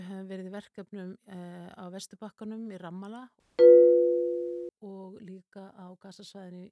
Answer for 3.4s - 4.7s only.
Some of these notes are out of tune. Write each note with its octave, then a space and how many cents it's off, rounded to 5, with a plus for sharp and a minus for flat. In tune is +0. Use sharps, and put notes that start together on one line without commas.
F4 +10 B4 +0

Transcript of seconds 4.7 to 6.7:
og líka á gasasvæðinu